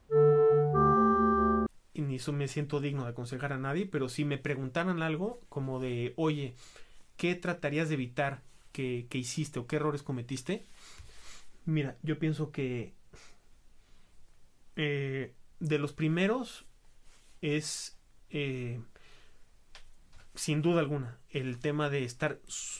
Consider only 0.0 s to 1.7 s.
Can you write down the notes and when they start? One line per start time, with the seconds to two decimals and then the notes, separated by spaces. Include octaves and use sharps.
0.10 D3 A4
0.32 D3
0.52 D3
0.73 D2 G4
0.94 D2
1.14 D2
1.35 D2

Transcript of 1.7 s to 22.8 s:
Y ni so- me siento digno de aconsejar a nadie, pero si me preguntaran algo como de, oye, ¿qué tratarías de evitar que, que hiciste o qué errores cometiste? Mira, yo pienso que eh, de los primeros es, eh, sin duda alguna, el tema de estar